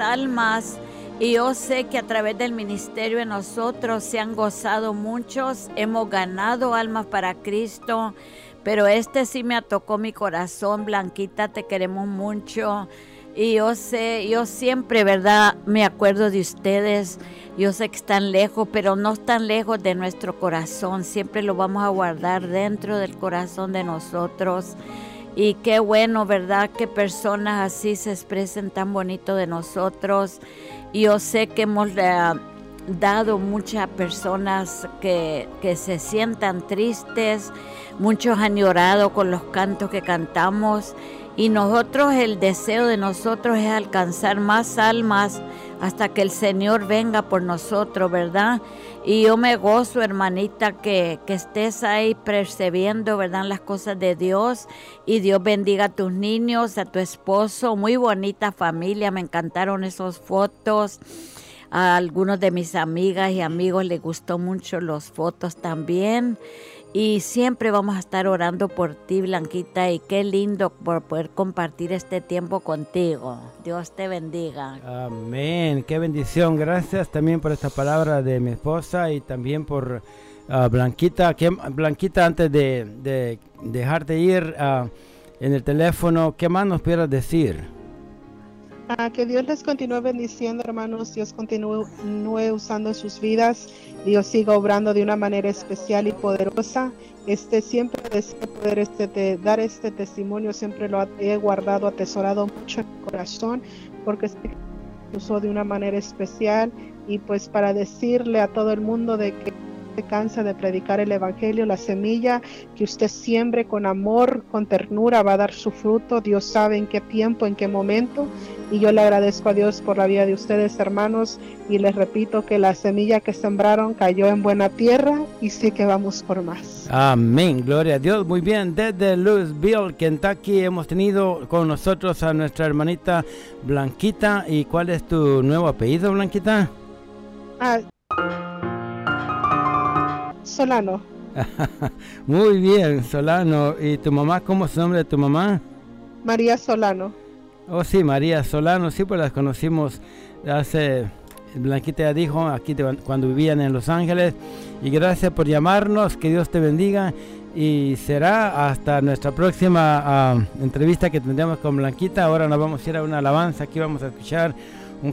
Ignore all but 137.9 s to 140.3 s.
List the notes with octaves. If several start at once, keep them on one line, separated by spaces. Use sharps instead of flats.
D#6
F3 F6
A#2
D3 F6
D#6
D6
D3 D#6
C6
D6
D6
D3 D#6